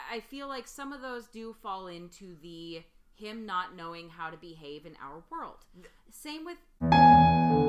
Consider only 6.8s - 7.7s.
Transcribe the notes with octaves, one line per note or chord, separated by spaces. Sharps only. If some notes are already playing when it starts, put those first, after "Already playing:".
Already playing: E2
G#5
E2
D3